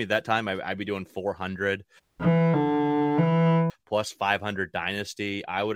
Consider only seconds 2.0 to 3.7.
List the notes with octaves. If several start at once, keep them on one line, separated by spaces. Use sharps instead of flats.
E3
D3
E3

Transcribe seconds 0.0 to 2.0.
me that time I, would be doing 400